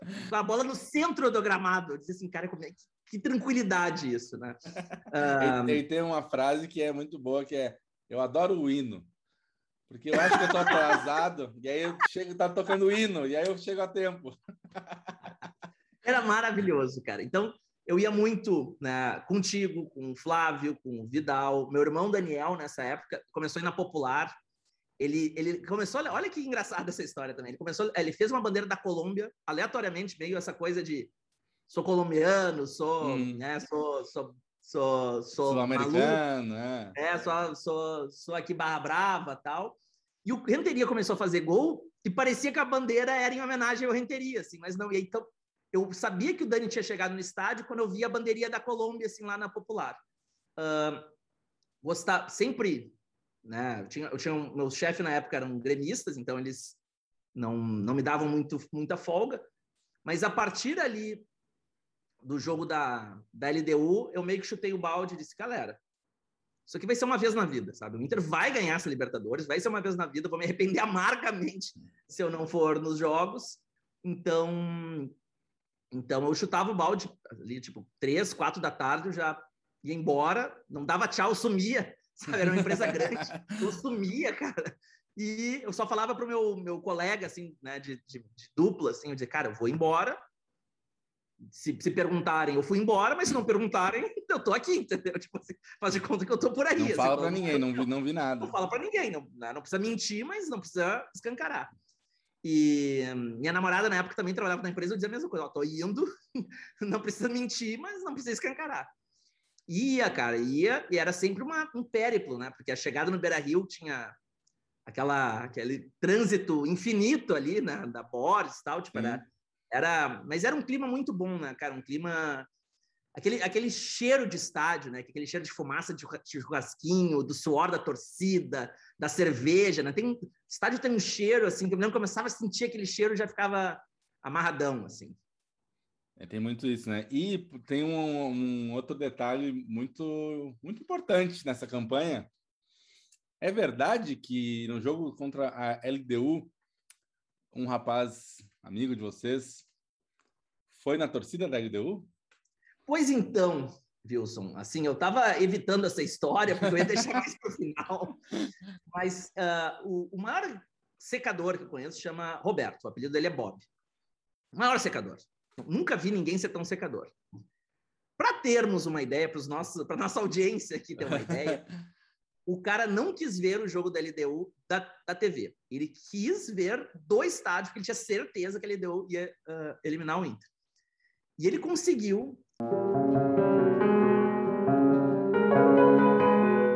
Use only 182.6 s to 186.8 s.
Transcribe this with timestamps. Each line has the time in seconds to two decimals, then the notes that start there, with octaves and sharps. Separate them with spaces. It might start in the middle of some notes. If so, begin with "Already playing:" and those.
Already playing: A#2
182.71 G3
182.94 C#3
183.15 C#3
183.37 G3
183.58 B2
183.81 G#3
184.02 B2
184.24 G#3
184.47 G3
184.67 C#3
184.90 G3
185.11 G3
185.33 G#3 A#4
185.51 C#5
185.55 C#3 B4
185.76 G#3 B4
185.98 G#3 B4
186.20 G#3 B4
186.42 B2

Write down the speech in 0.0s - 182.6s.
com a bola no centro do gramado. Eu disse assim, cara, como é que, que tranquilidade isso, né? Um... Ele tem uma frase que é muito boa, que é eu adoro o hino. Porque eu acho que eu tô atrasado, e aí eu chego, tá tocando hino, e aí eu chego a tempo. Era maravilhoso, cara. Então, eu ia muito né, contigo, com o Flávio, com o Vidal. Meu irmão Daniel, nessa época, começou a ir na Popular. Ele, ele começou, olha que engraçada essa história também. Ele começou, ele fez uma bandeira da Colômbia, aleatoriamente, meio essa coisa de sou colombiano, sou, hum. né, sou, sou sou sou, sou americano, é. é, sou, sou, sou aqui barra brava, tal. E o Renteria começou a fazer gol e parecia que a bandeira era em homenagem ao Renteria, assim, mas não. E aí, então eu sabia que o Dani tinha chegado no estádio quando eu vi a bandeirinha da Colômbia, assim, lá na Popular. Uh, gostar, sempre, né? Eu tinha, eu tinha um, meus chefes na época eram gremistas, então eles não, não me davam muito, muita folga. Mas a partir ali do jogo da, da LDU, eu meio que chutei o balde e disse, galera, isso aqui vai ser uma vez na vida, sabe? O Inter vai ganhar essa Libertadores, vai ser uma vez na vida, vou me arrepender amargamente se eu não for nos jogos. Então, então eu chutava o balde ali, tipo, três, quatro da tarde, eu já ia embora, não dava tchau, sumia, sabe? Era uma empresa grande, eu sumia, cara. E eu só falava pro meu, meu colega, assim, né, de, de, de dupla, assim, eu dizia, cara, eu vou embora, se, se, perguntarem, eu fui embora, mas se não perguntarem, eu tô aqui, entendeu? Tipo assim, faz de conta que eu tô por aí. Não assim, fala para ninguém, não vi, não vi nada. Não fala para ninguém, não, né, não precisa mentir, mas não precisa escancarar. E minha namorada na época também trabalhava na empresa, eu dizia a mesma coisa, ó, tô indo, não precisa mentir, mas não precisa escancarar. Ia, cara, ia, e era sempre uma, um périplo, né? Porque a chegada no Beira Rio tinha aquela, aquele trânsito infinito ali, né? Da Boris e tal, tipo, era, era, mas era um clima muito bom, né, cara? Um clima aquele, aquele cheiro de estádio, né? Aquele cheiro de fumaça de churrasquinho, do suor da torcida, da cerveja, né? Tem, estádio tem um cheiro, assim, que eu começava a sentir aquele cheiro já ficava amarradão, assim. É, tem muito isso, né? E tem um, um, outro detalhe muito, muito importante nessa campanha. É verdade que no jogo contra a LDU, um rapaz amigo de vocês foi na torcida da LDU? Pois então, Wilson, assim, eu estava evitando essa história, porque eu ia deixar mais para o final, mas uh, o, o, maior secador que eu conheço chama Roberto, o apelido dele é Bob. O maior secador. Nunca vi ninguém ser tão secador. Para termos uma ideia, para a nossa audiência aqui ter uma ideia, o cara não quis ver o jogo da LDU da, da TV. Ele quis ver do estádio, porque ele tinha certeza que a LDU ia uh, eliminar o Inter. E ele conseguiu